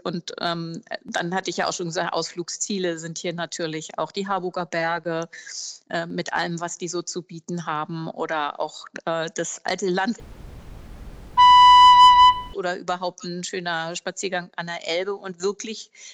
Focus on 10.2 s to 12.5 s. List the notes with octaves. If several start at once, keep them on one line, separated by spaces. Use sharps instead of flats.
B5